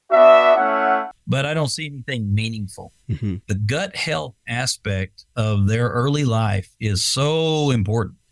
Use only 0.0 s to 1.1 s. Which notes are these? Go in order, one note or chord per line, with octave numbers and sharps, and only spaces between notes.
B3 D4 F#4 E5
A3 C#4 E4 F#5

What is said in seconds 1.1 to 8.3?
but I don't see anything meaningful. Mm-hmm. The gut health aspect of their early life is so important.